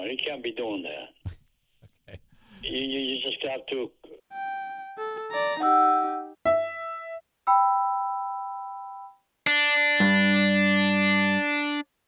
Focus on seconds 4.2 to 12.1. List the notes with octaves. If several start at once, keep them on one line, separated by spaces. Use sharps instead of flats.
G5
A4
D5 A#5
D#4 G4 F#5 E6
E5
G5 B5 E6
D4
G2